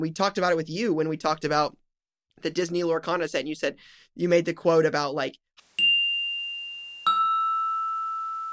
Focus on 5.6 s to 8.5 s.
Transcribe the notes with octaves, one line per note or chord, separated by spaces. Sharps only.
F7
E6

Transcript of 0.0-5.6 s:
We talked about it with you when we talked about the Disney Lorcana set, and you said you made the quote about like